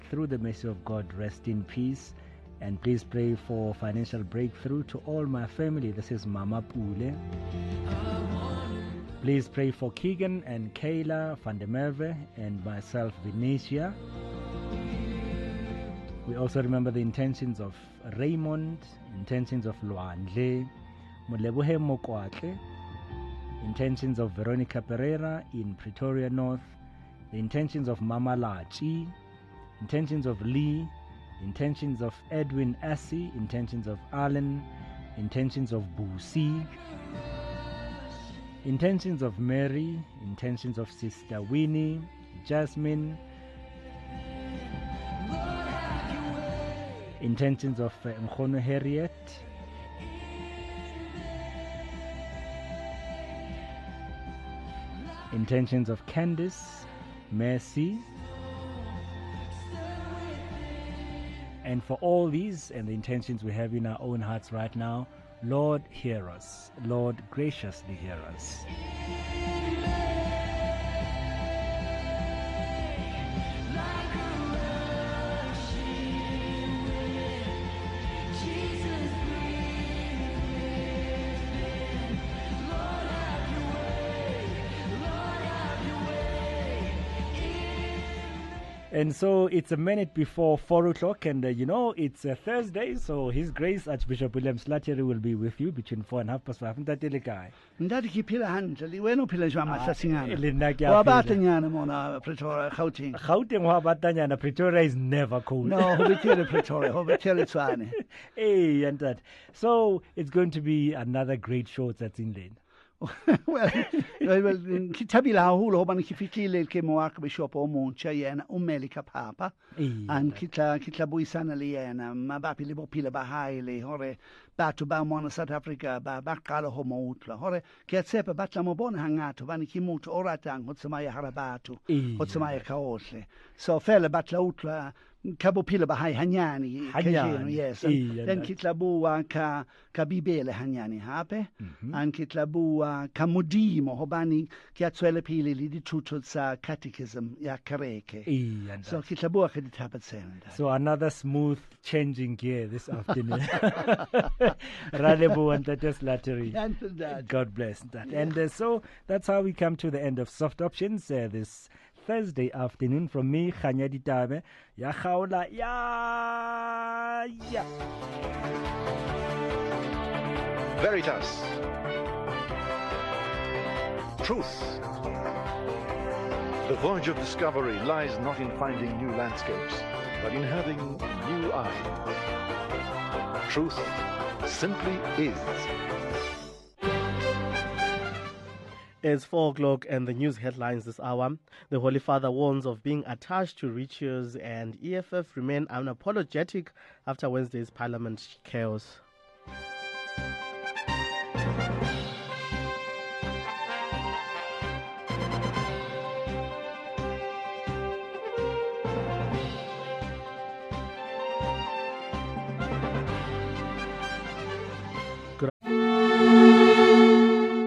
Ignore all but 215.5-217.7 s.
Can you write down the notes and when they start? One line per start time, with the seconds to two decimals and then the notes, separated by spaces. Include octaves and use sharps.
215.65 A#3 F#4 A4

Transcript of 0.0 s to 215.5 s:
through the mercy of God rest in peace. And please pray for financial breakthrough to all my family. This is Mama Pule. Please pray for Keegan and Kayla van der Merwe and myself, Venetia. We also remember the intentions of Raymond, intentions of Luandle, Molebohe Mokwatle, intentions of Veronica Pereira in Pretoria North, the intentions of Mama Lachi, intentions of Lee, intentions of Edwin Assi, intentions of Alan, intentions of Busi, intentions of Mary, intentions of Sister Winnie, Jasmine, intentions of uh, Nkgono Harriet, intentions of Candice, Mercy, and for all these and the intentions we have in our own hearts right now, Lord, hear us. Lord, graciously hear us. And so it's a minute before four o'clock, and uh, you know it's a Thursday, so His Grace Archbishop William Slattery will be with you between four and half past five. Ntatele kae? ntate ke phela hantle le wena o phela jwang Ah, matsatsing le nna ke a ana wa phela. batanyana mona pretoria gauteng Gauteng wa batanyana, Pretoria is never cold. no ho betere pretoria ho betere tshwane hey, and that. So it's going to be another great show that's in lane. well, well, nkithabile haholo hobane ke fitlhile ke moarchbishop o montšha yena o melika papa. Ee. and ke tla ke tla buisana le yena mabapi le bophelo ba hae le hore batho ba mona south africa ba ba qala ho mo utlwa hore ke a tshepa ba tla mo bona hangata hobane ke motho o ratang ho tsamaya hara batho Ee. ho tsamaya ka ohle so fela ba tla utlwa ka bophelo ba hae hanyane Hanyane. kajeno, yes then ke tla bua ka ka bibele hanyane hape Mhm. and ke tla bua ka modimo hobane ke a tswela pele le dithuto tsa catechism ya kereke so ke tla bua ka dithapa tsena So another smooth changing gear this afternoon. Ralebo and Tata Slattery. God bless that. And uh, so that's how we come to the end of Soft Options uh, this Thursday afternoon from me, Khanya Ditabe. Ya khaola, ya ya. Veritas. Truth. The voyage of discovery lies not in finding new landscapes, but in having new eyes. Truth simply is. It's 4 o'clock and the news headlines this hour. The Holy Father warns of being attached to riches and EFF remain unapologetic after Wednesday's parliament chaos. Good